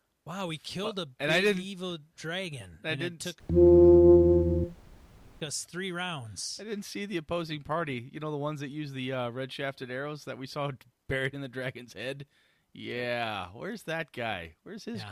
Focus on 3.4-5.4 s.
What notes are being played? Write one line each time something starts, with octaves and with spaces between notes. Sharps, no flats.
E2 F3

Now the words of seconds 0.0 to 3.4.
Wow, we killed a and big I didn't- evil dragon, I and didn't- it took